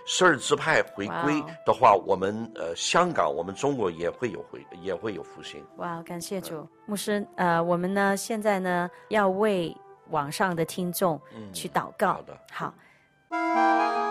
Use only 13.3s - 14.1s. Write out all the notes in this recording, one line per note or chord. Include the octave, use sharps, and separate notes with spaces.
E4 F5
A#3 G5
G#4 G#5